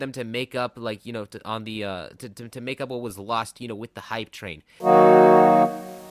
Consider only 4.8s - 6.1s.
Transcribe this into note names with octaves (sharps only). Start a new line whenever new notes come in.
D#3 F#3 A#3 D#4 F#4